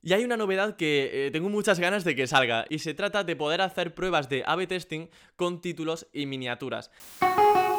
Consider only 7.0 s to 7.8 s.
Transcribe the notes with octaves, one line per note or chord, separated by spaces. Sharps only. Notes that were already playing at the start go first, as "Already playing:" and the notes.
F#4
G#4
F#4